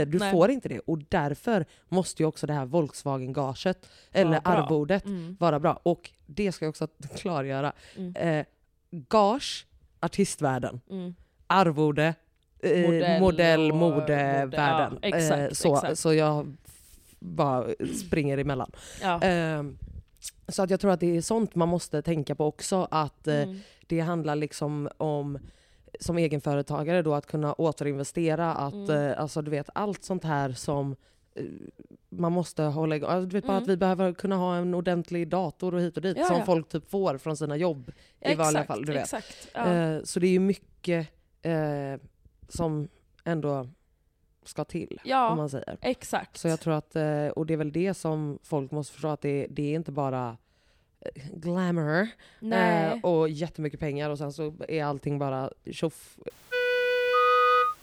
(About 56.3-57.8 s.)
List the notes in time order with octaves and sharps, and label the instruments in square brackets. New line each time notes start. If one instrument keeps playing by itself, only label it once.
[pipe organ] B4
[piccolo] D#6